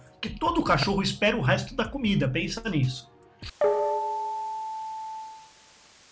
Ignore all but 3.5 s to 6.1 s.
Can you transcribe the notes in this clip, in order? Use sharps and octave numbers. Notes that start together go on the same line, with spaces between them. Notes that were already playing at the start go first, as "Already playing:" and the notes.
G#4 D5 A5